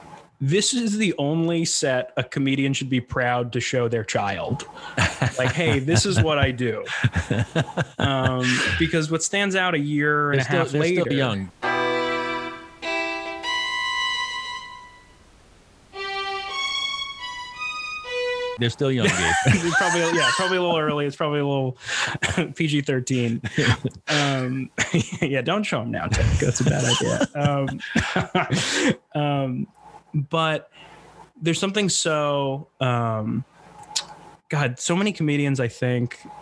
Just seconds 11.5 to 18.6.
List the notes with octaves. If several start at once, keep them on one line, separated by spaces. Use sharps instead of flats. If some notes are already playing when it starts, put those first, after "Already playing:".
B2 E4 G4 D6
E4 G4
B5 C6
G4
C#6
B5
D#6
B4